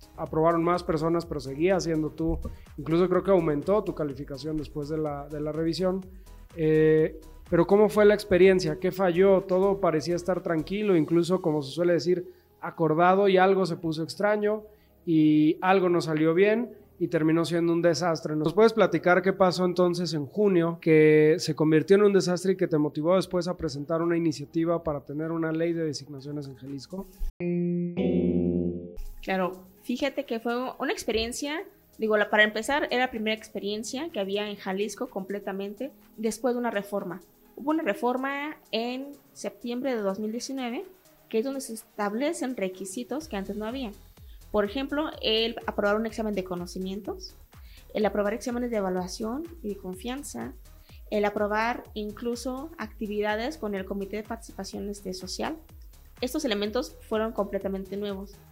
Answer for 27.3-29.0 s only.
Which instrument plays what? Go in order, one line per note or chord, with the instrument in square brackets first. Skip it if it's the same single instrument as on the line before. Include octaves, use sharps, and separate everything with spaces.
[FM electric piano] F3
[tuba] F2 [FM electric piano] F#3 G3 B3